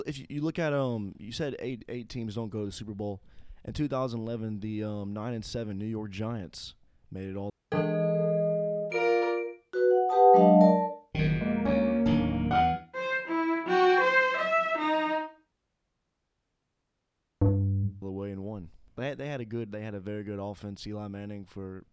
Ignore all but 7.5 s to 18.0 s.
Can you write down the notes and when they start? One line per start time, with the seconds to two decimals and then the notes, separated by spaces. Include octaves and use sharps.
7.72 E3 G#3 A4
8.92 F4 A#4 D5 D7
9.73 F#4 B4
9.91 F#5
10.09 G4 B4 F#5 A5 D#6
10.34 F#3 G#3 D4 D#5 F5 A5
10.61 A#4 D5 A5
11.15 F#1 F2 B2 D#3
11.41 G#3 A#3
11.65 D2 C#4
12.06 D1 D#2 D#3 D4
12.51 E2 G2 F#5 F6
12.95 C5
13.28 E4
13.66 F#4 G5
14.01 C5
14.37 E5
14.78 D#4
17.42 G2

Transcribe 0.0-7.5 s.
if you, you look at um, you said eight eight teams don't go to the Super Bowl. In 2011, the um nine and seven New York Giants made it all